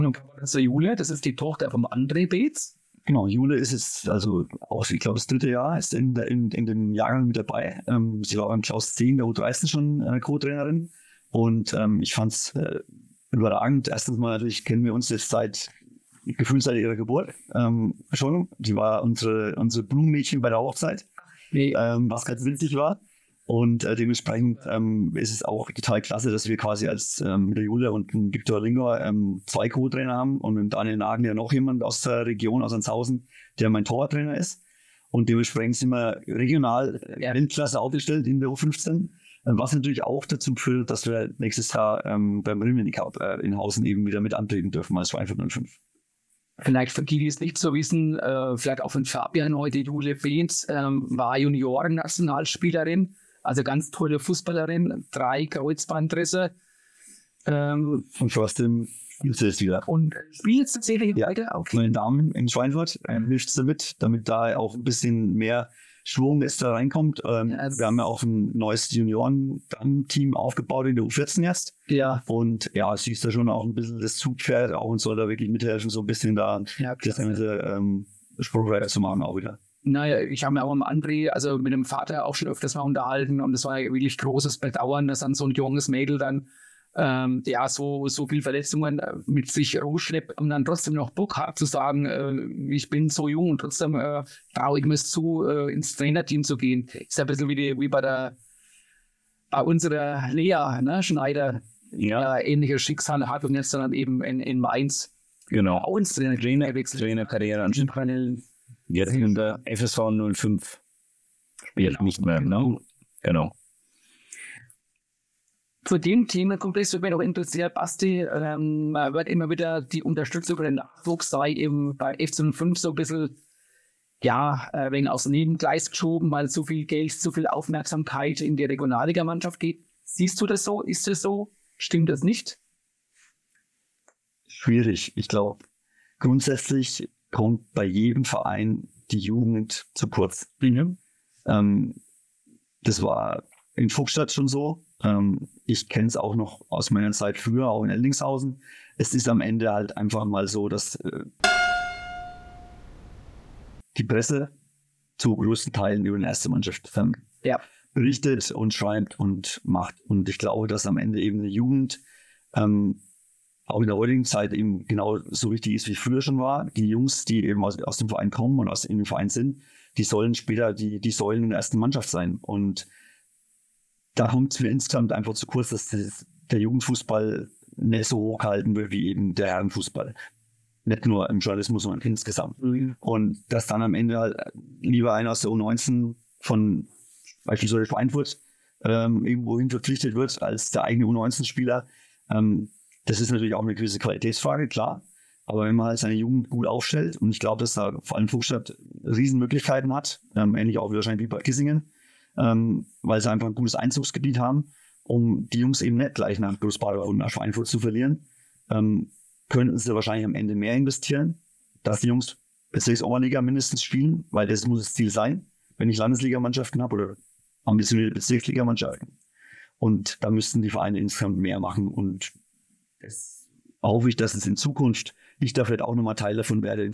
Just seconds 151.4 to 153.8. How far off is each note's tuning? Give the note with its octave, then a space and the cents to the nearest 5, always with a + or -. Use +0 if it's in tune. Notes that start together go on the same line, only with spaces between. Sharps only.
F5 +35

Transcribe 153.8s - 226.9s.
die Presse zu größten Teilen über die erste Mannschaft ähm, Ja. berichtet und schreibt und macht. Und ich glaube, dass am Ende eben die Jugend ähm, auch in der heutigen Zeit eben genau so wichtig ist, wie früher schon war. Die Jungs, die eben aus, aus dem Verein kommen und aus in dem Verein sind, die sollen später die, die Säulen in der ersten Mannschaft sein. Und da kommt es mir insgesamt einfach zu kurz, dass das, der Jugendfußball nicht so hochgehalten wird wie eben der Herrenfußball. Nicht nur im Journalismus, sondern insgesamt. Und dass dann am Ende halt lieber einer aus der U19 von beispielsweise Schweinfurt ähm, irgendwo hin verpflichtet wird als der eigene U19-Spieler. Ähm, das ist natürlich auch eine gewisse Qualitätsfrage, klar. Aber wenn man halt seine Jugend gut aufstellt, und ich glaube, dass da vor allem Fuchsstadt Riesenmöglichkeiten hat, ähm, ähnlich auch wahrscheinlich wie bei Kissingen, ähm, weil sie einfach ein gutes Einzugsgebiet haben, um die Jungs eben nicht gleich nach Großbadau und nach Schweinfurt zu verlieren, ähm, könnten sie wahrscheinlich am Ende mehr investieren, dass die Jungs Bezirksoberliga mindestens spielen, weil das muss das Ziel sein, wenn ich Landesligamannschaften habe oder ambitionierte Bezirksligamannschaften. Und da müssten die Vereine insgesamt mehr machen und das hoffe ich, dass es in Zukunft ich da vielleicht auch nochmal Teil davon werde, in